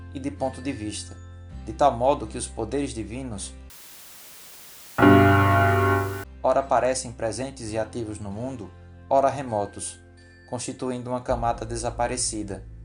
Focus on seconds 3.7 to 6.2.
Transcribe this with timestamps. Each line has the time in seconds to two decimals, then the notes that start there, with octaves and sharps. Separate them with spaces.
4.98 B1 G2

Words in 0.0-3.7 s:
e de ponto de vista, de tal modo que os poderes divinos